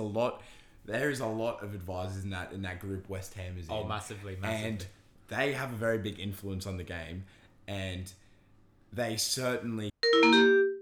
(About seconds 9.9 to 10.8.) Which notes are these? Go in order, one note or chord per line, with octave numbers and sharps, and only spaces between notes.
A#4
E4
A#3
G4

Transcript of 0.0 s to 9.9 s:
a lot there is a lot of advisors in that in that group West Ham is Oh, in. massively, massively. And they have a very big influence on the game. And they certainly